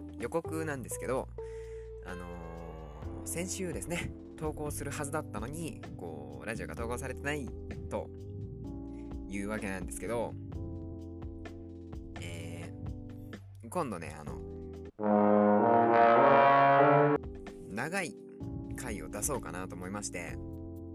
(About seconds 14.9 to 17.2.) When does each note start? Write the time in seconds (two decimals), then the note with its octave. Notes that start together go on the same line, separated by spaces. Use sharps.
15.00 G#2
15.59 A#2
15.89 A#2
16.19 C#3
16.78 D3